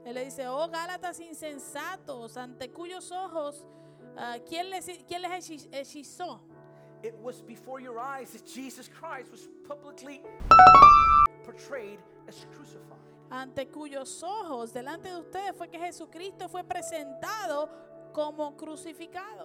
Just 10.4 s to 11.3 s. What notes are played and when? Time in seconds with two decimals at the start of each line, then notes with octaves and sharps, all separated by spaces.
10.51 E6
10.59 F#5
10.67 E6
10.75 C#6
10.82 D6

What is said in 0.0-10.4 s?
Él le dice, oh Gálatas insensatos, ante cuyos ojos, ah, ¿quién, les, ¿quién les hechi- hechizó? It was before your eyes that Jesus Christ was publicly